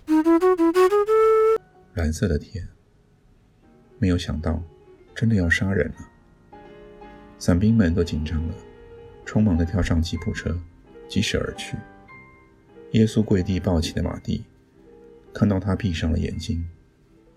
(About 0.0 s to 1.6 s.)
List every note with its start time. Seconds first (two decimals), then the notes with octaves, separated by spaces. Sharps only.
0.09 D#4
0.25 E4
0.41 F#4
0.58 E4
0.74 F#4
0.91 G#4
1.07 A4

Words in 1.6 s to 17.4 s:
蓝色的天，没有想到，真的要杀人了。伞兵们都紧张了，匆忙地跳上吉普车，疾驶而去。耶稣跪地抱起了马蒂，看到他闭上了眼睛。